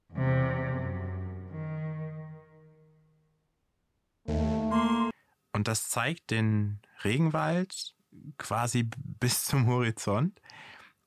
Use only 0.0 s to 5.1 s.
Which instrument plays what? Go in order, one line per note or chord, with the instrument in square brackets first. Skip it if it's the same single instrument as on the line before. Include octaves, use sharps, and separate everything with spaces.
[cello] E2 C3
F#2
D#3
[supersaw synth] D#2 [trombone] A3
[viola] A#3 [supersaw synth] C6